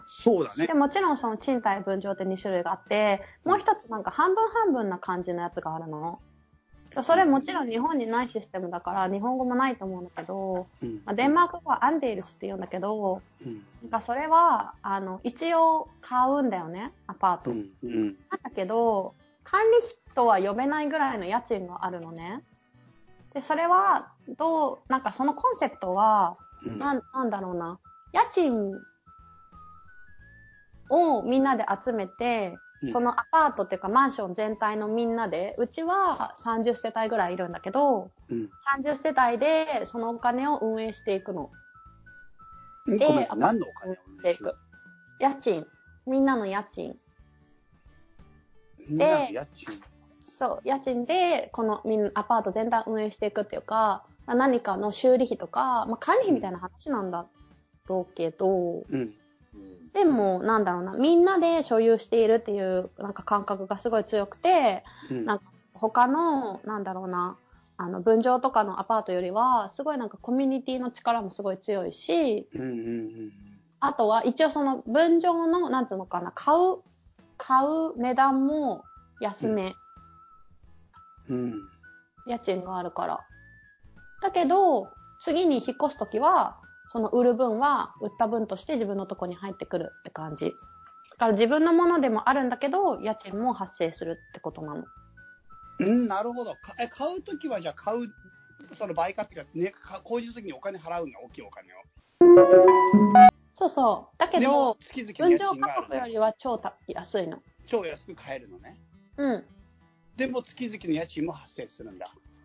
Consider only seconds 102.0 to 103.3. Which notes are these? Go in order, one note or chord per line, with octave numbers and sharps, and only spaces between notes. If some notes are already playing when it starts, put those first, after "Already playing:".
F4
C#5
F#4
B5
G#3
F#5